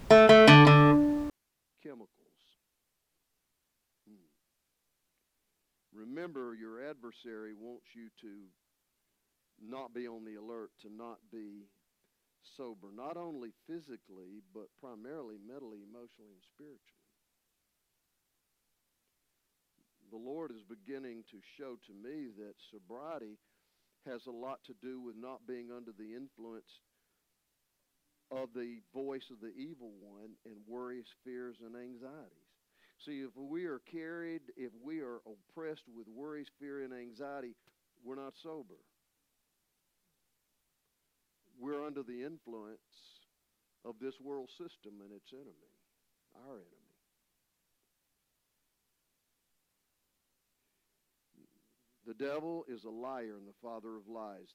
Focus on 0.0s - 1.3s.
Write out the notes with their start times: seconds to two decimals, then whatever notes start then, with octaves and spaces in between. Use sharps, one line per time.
0.10 A3
0.29 A3
0.47 D3
0.67 D3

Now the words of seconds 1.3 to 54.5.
chemicals. Hmm. Remember, your adversary wants you to not be on the alert, to not be sober, not only physically, but primarily mentally, emotionally, and spiritually. The Lord is beginning to show to me that sobriety has a lot to do with not being under the influence of the voice of the evil one and worries, fears, and anxieties. See, if we are carried, if we are oppressed with worries, fear, and anxiety, we're not sober we're under the influence of this world system and its enemy, our enemy. The devil is a liar and the father of lies.